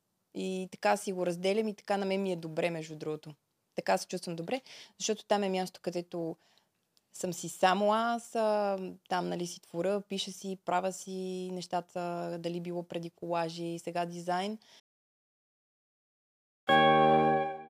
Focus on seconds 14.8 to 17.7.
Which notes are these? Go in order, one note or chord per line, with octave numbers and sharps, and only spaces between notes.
D#2 C#5 G5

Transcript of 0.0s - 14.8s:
И така си го разделям и така на мен ми е добре, между другото. Така се чувствам добре, защото там е място, където съм си само аз, а, там нали си творя, пиша си, правя си нещата, дали било преди колажи, сега дизайн